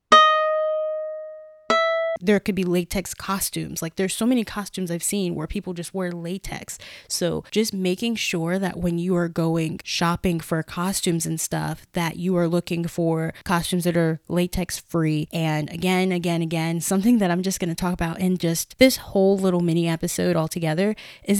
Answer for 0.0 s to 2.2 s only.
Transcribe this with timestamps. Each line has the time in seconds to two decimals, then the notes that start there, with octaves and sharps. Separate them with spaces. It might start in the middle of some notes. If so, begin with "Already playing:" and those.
0.12 D#5
1.70 E5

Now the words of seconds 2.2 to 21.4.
There could be latex costumes. Like there's so many costumes I've seen where people just wear latex. So just making sure that when you are going shopping for costumes and stuff that you are looking for costumes that are latex free and again again again something that I'm just going to talk about in just this whole little mini episode altogether is